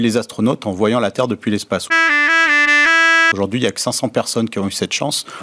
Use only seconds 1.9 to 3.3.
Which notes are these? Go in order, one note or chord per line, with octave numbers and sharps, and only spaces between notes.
E4
D4
E4
D4
D4
E4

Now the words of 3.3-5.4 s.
Aujourd'hui, il n'y a que 500 personnes qui ont eu cette chance.